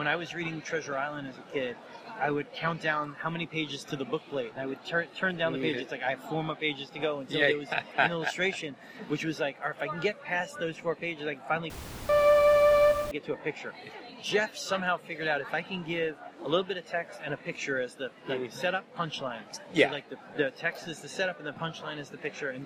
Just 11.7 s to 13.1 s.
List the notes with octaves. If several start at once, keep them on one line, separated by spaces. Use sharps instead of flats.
D5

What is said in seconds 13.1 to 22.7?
get to a picture. Jeff somehow figured out if I can give a little bit of text and a picture as the, the Mhm. setup punchline. Yeah. So like the, the text is the setup and the punchline is the picture, and